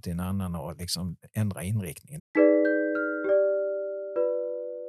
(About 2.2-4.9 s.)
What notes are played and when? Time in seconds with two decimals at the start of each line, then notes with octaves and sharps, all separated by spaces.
2.35 D#4 G#4 B4 D5 B6
2.65 G6
2.95 F6
3.24 G4 D5
4.16 F4 B4 D5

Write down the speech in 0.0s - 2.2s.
till en annan och liksom ändra inriktningen.